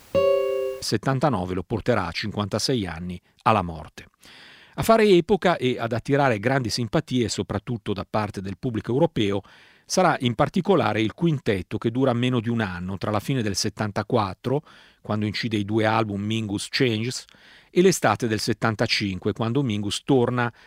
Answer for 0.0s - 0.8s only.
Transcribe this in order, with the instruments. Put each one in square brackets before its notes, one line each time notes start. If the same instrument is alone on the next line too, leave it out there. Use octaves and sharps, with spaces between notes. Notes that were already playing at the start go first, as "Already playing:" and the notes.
[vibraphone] G4 C5 [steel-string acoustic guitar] C#5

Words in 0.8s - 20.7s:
79 lo porterà a 56 anni alla morte. A fare epoca e ad attirare grandi simpatie, soprattutto da parte del pubblico europeo, sarà in particolare il quintetto che dura meno di un anno, tra la fine del 74, quando incide i due album Mingus Changes, e l'estate del 75, quando Mingus torna